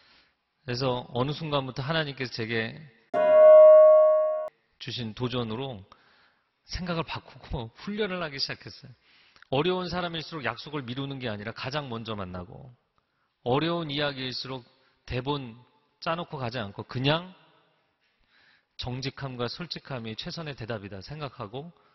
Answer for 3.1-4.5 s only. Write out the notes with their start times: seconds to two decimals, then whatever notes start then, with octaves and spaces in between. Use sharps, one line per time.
3.14 B4 C#5 D#5 F5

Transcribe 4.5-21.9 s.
주신 도전으로 생각을 바꾸고 훈련을 하기 시작했어요. 어려운 사람일수록 약속을 미루는 게 아니라 가장 먼저 만나고 어려운 이야기일수록 대본 짜놓고 가지 않고 그냥 정직함과 솔직함이 최선의 대답이다 생각하고